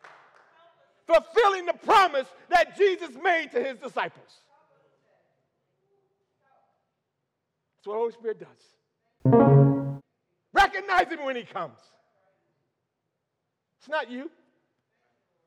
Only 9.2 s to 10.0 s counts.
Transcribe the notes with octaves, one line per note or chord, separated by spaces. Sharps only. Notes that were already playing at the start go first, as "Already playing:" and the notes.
C3
A#3
C#4
C#3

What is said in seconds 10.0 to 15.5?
Recognize him when he comes. It's not you.